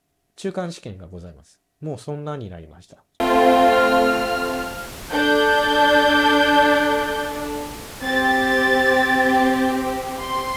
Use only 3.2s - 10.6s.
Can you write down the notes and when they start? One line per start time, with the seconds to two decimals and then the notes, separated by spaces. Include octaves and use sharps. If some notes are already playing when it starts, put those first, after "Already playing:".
Already playing: A3 C4 F4
3.67 F6
5.12 D4 A4 G6
8.02 C4 G4 A6
10.20 C6